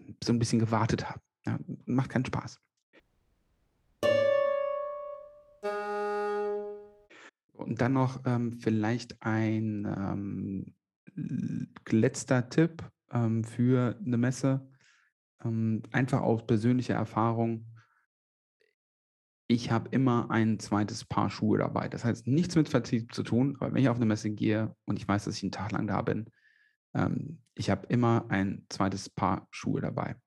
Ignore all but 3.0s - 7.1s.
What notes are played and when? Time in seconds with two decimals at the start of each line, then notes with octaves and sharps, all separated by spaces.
4.03 C#5 D5
5.64 G#3